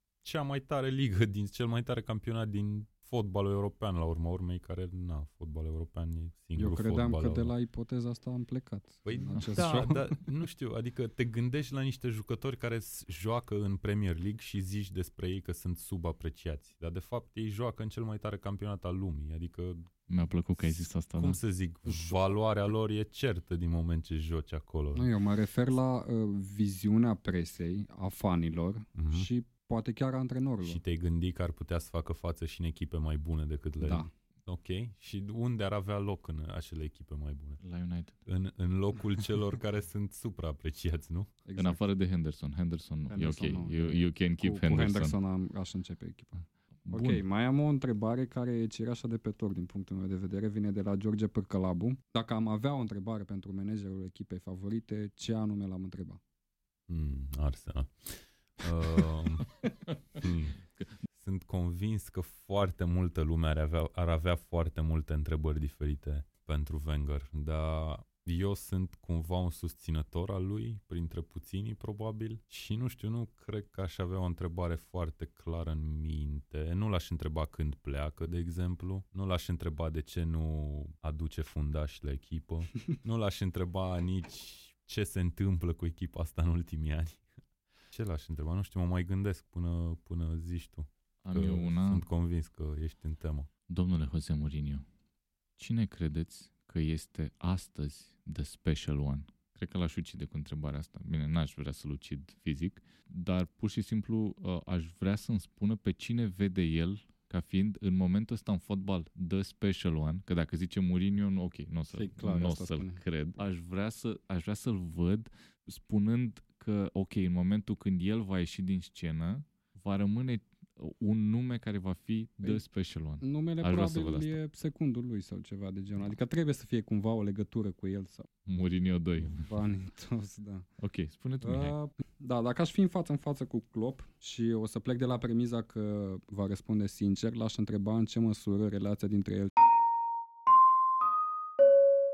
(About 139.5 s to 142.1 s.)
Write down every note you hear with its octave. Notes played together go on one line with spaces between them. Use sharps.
A#5
C6
D#6
C#5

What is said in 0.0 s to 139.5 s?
cea mai tare ligă, din cel mai tare campionat din fotbalul european, la urma urmei, care, na, fotbalul european e Eu singurul credeam fotbal. că de la ipoteza asta am plecat. Păi în acest da, show. dar nu știu, adică te gândești la niște jucători care s- joacă în Premier League și zici despre ei că sunt subapreciați, dar de fapt ei joacă în cel mai tare campionat al lumii, adică, mi-a plăcut că ai zis asta. cum Da? să zic, valoarea lor e certă din moment ce joci acolo. Nu, eu mă refer la uh, viziunea presei, a fanilor Mhm. și poate chiar a antrenorilor. Și te-ai gândit că ar putea să facă față și în echipe mai bune decât le... Da. Ok. Și unde ar avea loc în acele echipe mai bune? La United. În, în locul celor care sunt supraapreciați, nu? Exact. În afară de Henderson. Henderson nu. Henderson e ok. nu. You, you can keep cu, Henderson. Cu Henderson am, aș începe echipa. Bun. Ok, mai am o întrebare care e cireașa de pe tor din punctul meu de vedere, vine de la George Pârcălabu. Dacă am avea o întrebare pentru managerul echipei favorite, ce anume l-am întrebat? Mm, Arsenal. Uh, hmm. Sunt convins că foarte multă lume ar avea, ar avea foarte multe întrebări diferite pentru Wenger, dar eu sunt cumva un susținător al lui, printre puținii probabil, și nu știu, nu cred că aș avea o întrebare foarte clară în minte. Nu l-aș întreba când pleacă, de exemplu, nu l-aș întreba de ce nu aduce fundași la echipă, nu l-aș întreba nici ce se întâmplă cu echipa asta în ultimii ani. Ce l-aș întreba? Nu știu, mă mai gândesc până, până zici tu. Am că eu una. Sunt convins că ești în temă. Domnule Jose Mourinho, cine credeți că este astăzi the special one? Cred că l-aș ucide cu întrebarea asta. Bine, n-aș vrea să-l ucid fizic, dar pur și simplu uh, aș vrea să-mi spună pe cine vede el ca fiind în momentul ăsta în fotbal the special one, că dacă zice Mourinho, nu, ok, nu o, să, E clar, nu o asta să-l spune. cred. Aș vrea, să, aș vrea să-l văd spunând că, ok, în momentul când el va ieși din scenă, va rămâne un nume care va fi the Păi, special one. Numele Aș vrea să probabil văd e secundul lui sau ceva de genul. Adică trebuie să fie cumva o legătură cu el sau Mourinho 2. banii toți, da. Ok, spune tu, Mihai. Uh, da, dacă aș fi în față în față cu Klopp și o să plec de la premiza că va răspunde sincer, l-aș întreba în ce măsură relația dintre el